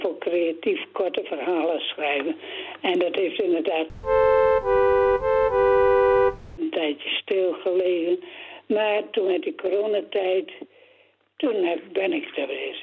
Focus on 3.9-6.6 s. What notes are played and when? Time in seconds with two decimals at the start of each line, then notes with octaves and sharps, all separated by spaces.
4.05 A4 C5
4.63 G4 B4
5.21 A4 C5
5.49 G4 B4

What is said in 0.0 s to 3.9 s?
voor creatief korte verhalen schrijven. En dat heeft inderdaad